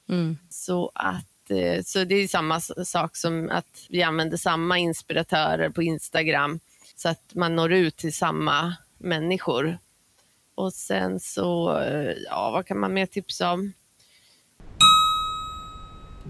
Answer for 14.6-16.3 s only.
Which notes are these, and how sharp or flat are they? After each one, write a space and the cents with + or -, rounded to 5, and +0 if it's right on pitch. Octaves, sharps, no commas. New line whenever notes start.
D#6 +40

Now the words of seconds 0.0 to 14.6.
Mm. Så att eh, så det är samma sak som att vi använder samma inspiratörer på Instagram så att man når ut till samma människor. Och sen så, eh, ja vad kan man mer tipsa om?